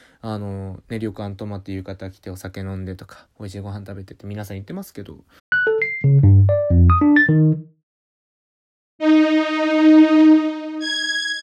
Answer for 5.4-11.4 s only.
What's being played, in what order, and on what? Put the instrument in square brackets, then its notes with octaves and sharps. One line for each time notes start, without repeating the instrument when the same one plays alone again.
[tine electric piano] F#6
A4
C7
C#3
G2
D5
F2
D#6
D4
A6
D#3
[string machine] D#4
G#6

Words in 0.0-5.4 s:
あの、ね、旅館泊まって浴衣着てお酒飲んでとか、美味しいご飯食べてって皆さん言ってますけど、